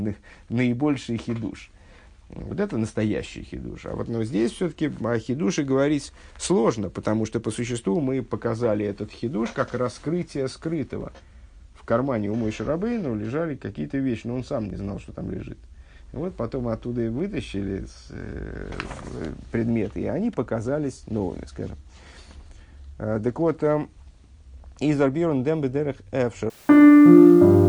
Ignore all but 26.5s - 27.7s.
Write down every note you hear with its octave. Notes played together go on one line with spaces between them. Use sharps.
D4
F3
G2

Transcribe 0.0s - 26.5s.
наибольший хидуш. Вот это настоящий хидуш. А вот но здесь все-таки о хидуше говорить сложно, потому что по существу мы показали этот хидуш как раскрытие скрытого. Кармане у Мойши Рабейну лежали какие-то вещи, но он сам не знал, что там лежит. Вот потом оттуда и вытащили э, предметы, и они показались новыми, скажем. Э, так вот, э, из Арбирон Дембедерах Эфшер.